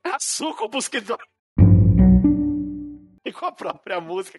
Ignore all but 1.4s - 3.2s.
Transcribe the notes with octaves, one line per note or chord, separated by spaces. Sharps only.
A1 G2 F3
B1 F#3
D4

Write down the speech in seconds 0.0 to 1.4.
A sucubus que dorme